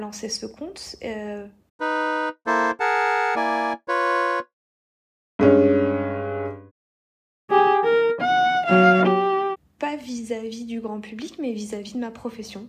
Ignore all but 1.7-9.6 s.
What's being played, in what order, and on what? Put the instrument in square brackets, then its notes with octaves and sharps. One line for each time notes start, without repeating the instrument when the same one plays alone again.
[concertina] D#4 B4
A#3 E4 A4 C5
G#4 A#4 F#5 A5
A#3 E4 D5 G#5
F4 B4 C#5
[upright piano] G2 G#3 C#4
[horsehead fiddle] G4 G#4
A#4
F#5
F#3 F5
G4